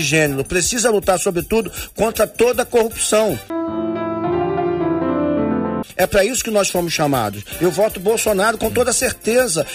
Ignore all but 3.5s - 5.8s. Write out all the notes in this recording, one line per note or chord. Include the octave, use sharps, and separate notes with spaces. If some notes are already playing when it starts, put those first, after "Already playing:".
Already playing: E4
A2 F3
E4
E2 D3 F3 F4
G4
F4
G4
F4
F2 E3 E4
C4
D4
F2 D3 F3 A3
B3
C4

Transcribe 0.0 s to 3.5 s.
gênero, precisa lutar, sobretudo, contra toda a corrupção.